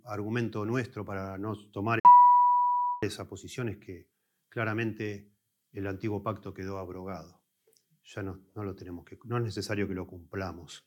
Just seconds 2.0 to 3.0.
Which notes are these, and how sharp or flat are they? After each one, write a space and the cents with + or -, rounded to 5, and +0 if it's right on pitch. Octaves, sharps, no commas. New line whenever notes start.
B5 -15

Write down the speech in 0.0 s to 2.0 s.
argumento nuestro para no tomar